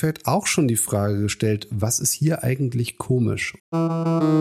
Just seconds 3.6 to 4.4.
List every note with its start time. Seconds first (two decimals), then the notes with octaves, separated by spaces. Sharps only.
3.73 E3
3.89 E3
4.05 E3
4.20 D#3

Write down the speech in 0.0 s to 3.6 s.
vielleicht auch schon die Frage gestellt, was ist hier eigentlich komisch?